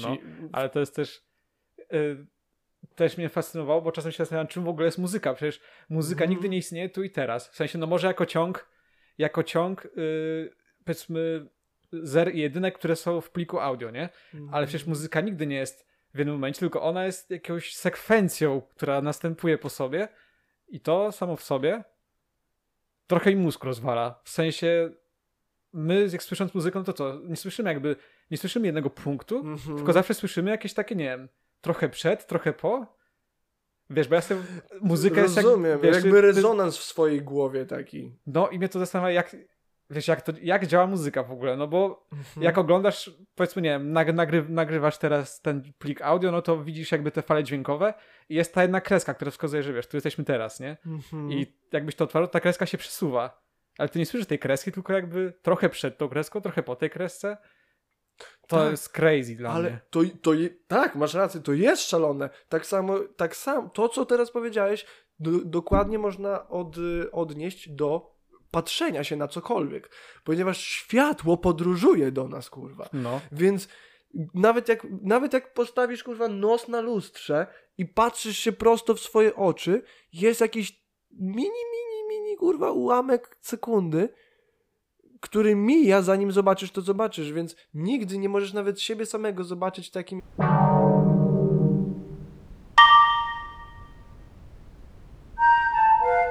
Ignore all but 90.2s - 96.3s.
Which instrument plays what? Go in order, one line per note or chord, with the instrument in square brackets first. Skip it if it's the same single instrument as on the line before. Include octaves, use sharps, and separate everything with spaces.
[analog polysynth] D3 D#3 F#3 G3
[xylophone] A#5 D6 A#6 G7
[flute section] A#5 G6
A5
B4 F5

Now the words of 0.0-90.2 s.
No, ale to jest też... Y, też mnie fascynowało, bo czasem się zastanawiam, czym w ogóle jest muzyka. Przecież muzyka mm. nigdy nie istnieje tu i teraz. W sensie, no może jako ciąg jako ciąg, yy, powiedzmy, zer i jedynek, które są w pliku audio, nie? Ale przecież muzyka nigdy nie jest w jednym momencie, tylko ona jest jakąś sekwencją, która następuje po sobie i to samo w sobie trochę im mózg rozwala. W sensie my, jak słysząc muzykę, to co? Nie słyszymy jakby, nie słyszymy jednego punktu, mm -hmm. tylko zawsze słyszymy jakieś takie, nie wiem, trochę przed, trochę po. Wiesz, bo ja sobie muzykę Rozumiem, jak, wiesz, jakby rezonans w swojej głowie taki. No i mnie to zastanawia, jak, wiesz, jak, to, jak działa muzyka w ogóle, no bo mhm. jak oglądasz, powiedzmy, nie wiem, nagry, nagrywasz teraz ten plik audio, no to widzisz jakby te fale dźwiękowe i jest ta jedna kreska, która wskazuje, że wiesz, tu jesteśmy teraz, nie? Mhm. I jakbyś to otwarł, ta kreska się przesuwa. Ale ty nie słyszysz tej kreski, tylko jakby trochę przed tą kreską, trochę po tej kresce. To tak, jest crazy dla ale mnie. To, to, tak, masz rację, to jest szalone. Tak samo, tak samo, to co teraz powiedziałeś, do, dokładnie można od, odnieść do patrzenia się na cokolwiek. Ponieważ światło podróżuje do nas, kurwa. No. Więc nawet jak, nawet jak postawisz, kurwa, nos na lustrze i patrzysz się prosto w swoje oczy, jest jakiś mini, mini, mini, kurwa, ułamek sekundy, który mija, zanim zobaczysz to, zobaczysz, więc nigdy nie możesz nawet siebie samego zobaczyć takim,